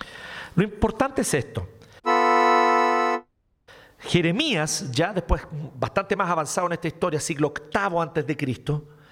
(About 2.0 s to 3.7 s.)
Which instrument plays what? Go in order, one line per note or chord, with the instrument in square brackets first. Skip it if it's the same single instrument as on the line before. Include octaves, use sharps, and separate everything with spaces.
[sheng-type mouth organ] B3 F4 A4 B5 E6